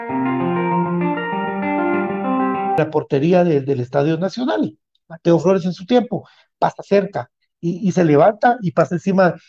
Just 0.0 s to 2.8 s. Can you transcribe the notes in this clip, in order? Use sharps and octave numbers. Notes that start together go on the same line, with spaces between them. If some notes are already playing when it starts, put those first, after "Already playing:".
Already playing: A#3
C3
F4
F3
A#4
F3
F3
D4
A#4
G3
G3
D4
F4
G3
G3
C4
G4
G3